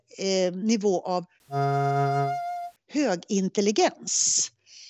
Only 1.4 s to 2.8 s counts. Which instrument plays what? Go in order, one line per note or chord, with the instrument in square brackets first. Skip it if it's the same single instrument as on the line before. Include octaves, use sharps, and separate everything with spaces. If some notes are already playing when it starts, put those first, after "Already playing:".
[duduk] C#3 [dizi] F5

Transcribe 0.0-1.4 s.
eh, nivå av